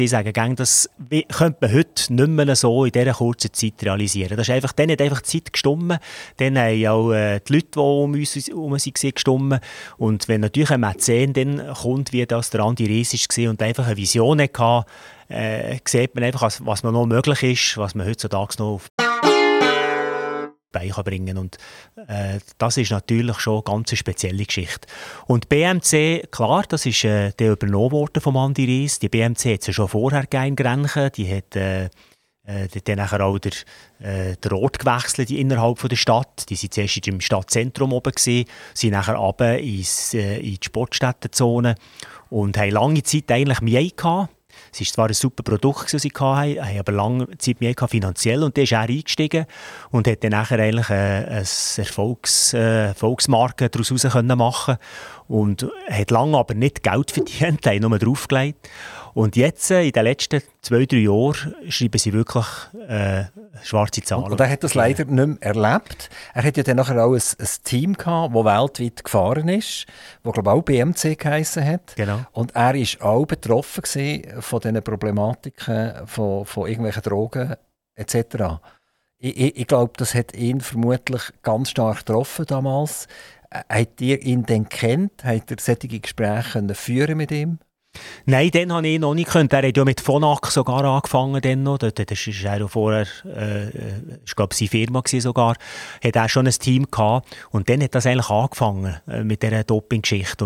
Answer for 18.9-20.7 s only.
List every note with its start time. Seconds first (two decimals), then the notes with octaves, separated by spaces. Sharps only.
18.99 A#3
19.23 D4 F4 G#4
19.61 D3 B3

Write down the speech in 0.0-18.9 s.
Ich sage, das könnte man heute nicht mehr so in dieser kurzen Zeit realisieren. Das ist einfach, dann hat einfach die Zeit gestummen. Dann haben auch äh, die Leute, die um uns herum waren, gestummen. Und wenn natürlich ein Mäzen dann kommt, wie das der Andi Ries war und einfach eine Vision hatte, äh, sieht man einfach, was man noch möglich ist, was man heutzutage noch auf die